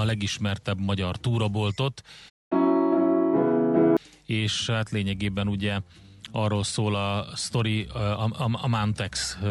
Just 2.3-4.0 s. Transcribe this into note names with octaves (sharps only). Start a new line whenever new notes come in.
F#3 C#4 E4
F#3 C#4 E4
C#3 E3 B3 E4
C#3 E3 B3 E4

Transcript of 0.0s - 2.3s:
legismertebb magyar túraboltot,